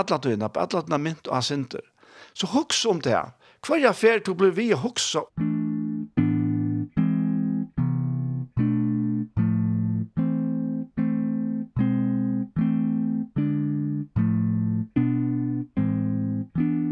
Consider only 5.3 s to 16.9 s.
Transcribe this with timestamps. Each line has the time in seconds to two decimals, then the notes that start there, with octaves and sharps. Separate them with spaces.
5.37 E3 A3 D4
6.17 A2 E3 B3 D4
6.97 E3 G#3 C4
7.78 C3 E3 B3
8.57 B2 A3 D4
9.37 A2 F3 A3
10.17 E3 A3 C4
10.97 E3 A3 C4
11.77 B2 G#3 C4
12.56 E3 A3 C4
13.36 D3 G#3 D4
14.16 A2 F3 A3
14.96 B2 B3 D4
15.77 A2 E3 G#3 C4
16.55 E3 B3 D4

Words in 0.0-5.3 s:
alle døgnet, på alle døgnet mynt av synder. Så husk om det. Hver affær å bli vi huksa